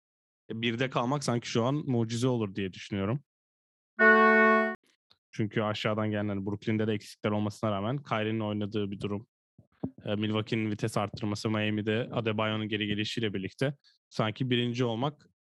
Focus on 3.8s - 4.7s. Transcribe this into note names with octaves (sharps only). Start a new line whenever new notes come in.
A3 F#4